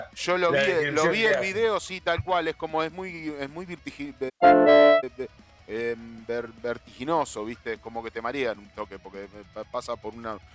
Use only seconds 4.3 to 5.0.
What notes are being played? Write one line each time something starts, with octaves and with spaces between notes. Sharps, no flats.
F3 A3 D4 F5
D3 E5